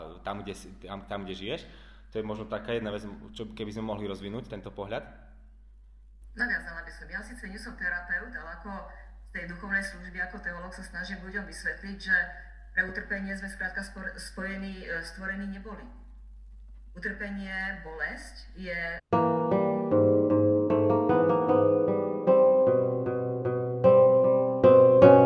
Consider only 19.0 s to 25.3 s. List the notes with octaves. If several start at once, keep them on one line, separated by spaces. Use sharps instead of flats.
E3 A#3
G3
G#2
G#2
G#2 A3
A#3
E3 B3
A#3
G#2 B3
G3
G3 C4
B2
B2
B2
G3 C4
G3
B2 C4
B2 C#4